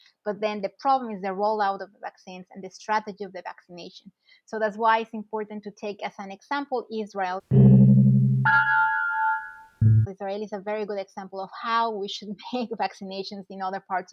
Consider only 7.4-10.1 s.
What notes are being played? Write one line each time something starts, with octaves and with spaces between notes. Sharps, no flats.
C3 G3 G#3
A5 F6 F#6 G#6
A2